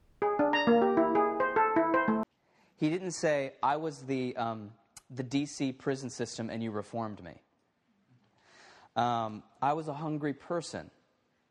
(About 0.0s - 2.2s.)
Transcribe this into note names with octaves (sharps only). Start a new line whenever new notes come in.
G#4
D4
A#5
A#3
G4
E4
G#4
C5
A4
E4
C5
A3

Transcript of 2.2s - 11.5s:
He didn't say, I was the, um, the DC prison system and you reformed me. Um, I was a hungry person